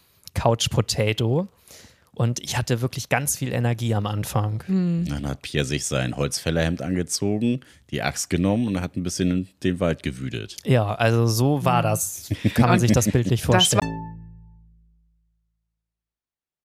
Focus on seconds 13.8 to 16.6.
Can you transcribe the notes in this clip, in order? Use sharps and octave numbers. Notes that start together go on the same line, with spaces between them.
A1 A5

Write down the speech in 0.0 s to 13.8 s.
Couch Potato. Und ich hatte wirklich ganz viel Energie am Anfang. Dann hat Pierre sich sein Holzfällerhemd angezogen, die Axt genommen und hat ein bisschen in den Wald gewütet. Ja, also so war das. Kann man sich das bildlich Mhm. Das vorstellen.